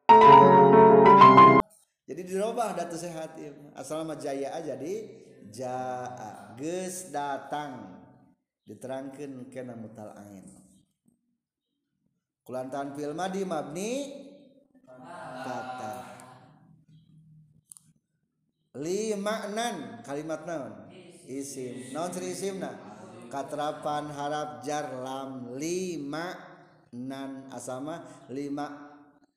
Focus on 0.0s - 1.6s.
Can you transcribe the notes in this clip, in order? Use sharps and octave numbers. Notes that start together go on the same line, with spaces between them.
A3 A#5
C#3 B5
A#5
F#3
C#3
A3
C#3
G3 B5
C3 C6
E3 C6